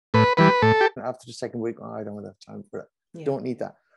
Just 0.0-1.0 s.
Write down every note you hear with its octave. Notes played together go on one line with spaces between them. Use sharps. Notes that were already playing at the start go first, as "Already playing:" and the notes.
A2 B4
E3 G3 B4
A2 A4
G4